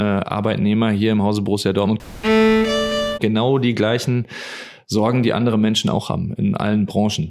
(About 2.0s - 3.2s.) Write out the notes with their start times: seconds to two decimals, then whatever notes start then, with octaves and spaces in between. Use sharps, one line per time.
2.23 A3
2.68 D5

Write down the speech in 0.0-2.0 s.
Arbeitnehmer hier im Hause Borussia Dortmund